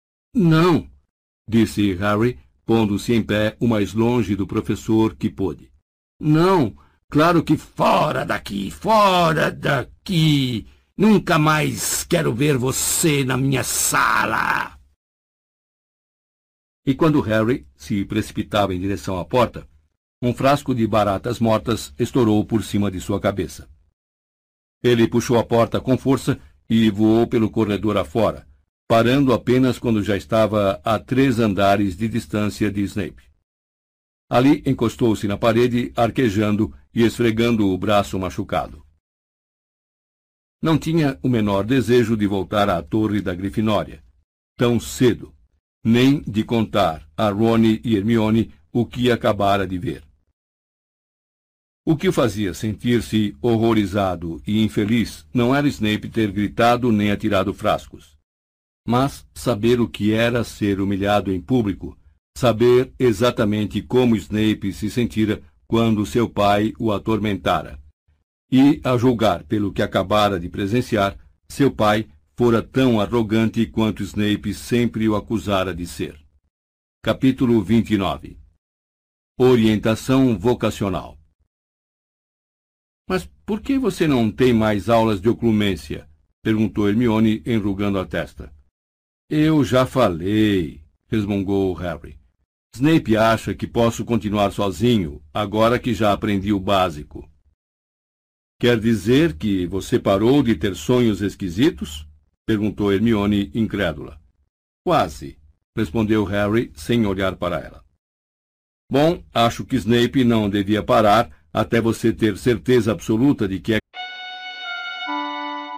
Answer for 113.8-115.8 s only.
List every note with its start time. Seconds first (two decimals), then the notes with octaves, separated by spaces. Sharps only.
113.95 F#5
114.64 F5
115.08 D4 B5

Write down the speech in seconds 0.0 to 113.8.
Não, disse Harry, pondo-se em pé o mais longe do professor que pôde. Não, claro que fora daqui, fora daqui! Nunca mais quero ver você na minha sala! E quando Harry se precipitava em direção à porta, um frasco de baratas mortas estourou por cima de sua cabeça. Ele puxou a porta com força e voou pelo corredor afora, parando apenas quando já estava a três andares de distância de Snape. Ali encostou-se na parede, arquejando e esfregando o braço machucado. Não tinha o menor desejo de voltar à torre da Grifinória, tão cedo, nem de contar a Rony e Hermione o que acabara de ver. O que o fazia sentir-se horrorizado e infeliz não era Snape ter gritado nem atirado frascos mas saber o que era ser humilhado em público, saber exatamente como Snape se sentira quando seu pai o atormentara. E, a julgar pelo que acabara de presenciar, seu pai fora tão arrogante quanto Snape sempre o acusara de ser. Capítulo 29 Orientação vocacional Mas por que você não tem mais aulas de oclumência? perguntou Hermione, enrugando a testa. Eu já falei, resmungou Harry. Snape acha que posso continuar sozinho, agora que já aprendi o básico. Quer dizer que você parou de ter sonhos esquisitos? perguntou Hermione, incrédula. Quase, respondeu Harry, sem olhar para ela. Bom, acho que Snape não devia parar até você ter certeza absoluta de que é